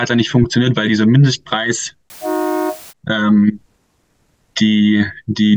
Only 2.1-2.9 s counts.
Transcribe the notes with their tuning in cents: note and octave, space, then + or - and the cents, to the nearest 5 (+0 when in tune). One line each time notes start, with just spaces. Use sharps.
D#4 +0 F#4 -35